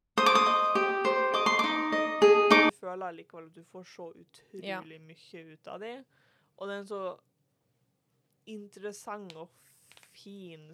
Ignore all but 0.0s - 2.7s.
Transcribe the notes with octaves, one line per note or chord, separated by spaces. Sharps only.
C5 D#6
D6
D#6
D#5
G4
C5
D#5 D6
C6
D#4 D6
D#5
G#4
D#4 D6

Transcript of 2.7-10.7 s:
føler likevel at du får så utrolig mye ut av dem. Og det er en så interessant og fin